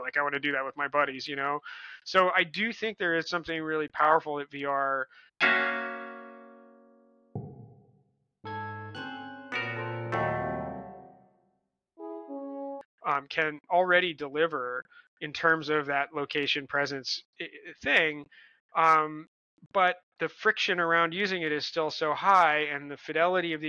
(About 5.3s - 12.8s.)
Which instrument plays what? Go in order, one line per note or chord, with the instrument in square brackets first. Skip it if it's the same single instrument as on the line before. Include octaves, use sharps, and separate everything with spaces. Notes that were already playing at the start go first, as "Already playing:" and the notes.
[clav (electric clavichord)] A#3 C#4 F#4 E5 F5 G#5
[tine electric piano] G#2 A4 G#6
[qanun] C4 C#4 C5 [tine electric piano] F#6
[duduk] A#2 [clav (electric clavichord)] B3 F#4 A#4 [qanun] D5 D6
[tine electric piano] A4 C5
[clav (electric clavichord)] D#2 A3 [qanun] F3 F#3
[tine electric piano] C3 G3
[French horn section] E4 G#4
C#4